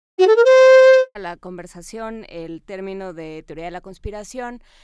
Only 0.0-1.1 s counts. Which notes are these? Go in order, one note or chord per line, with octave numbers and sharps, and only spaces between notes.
F#4
A4
A#4
C5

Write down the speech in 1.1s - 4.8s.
a la conversación el término de teoría de la conspiración,